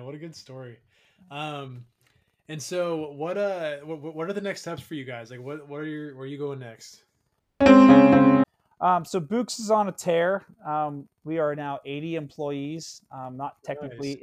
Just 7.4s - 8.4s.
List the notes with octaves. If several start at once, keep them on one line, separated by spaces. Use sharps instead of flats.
C#4
G#3 C4
C#3 C#4
C#3 C4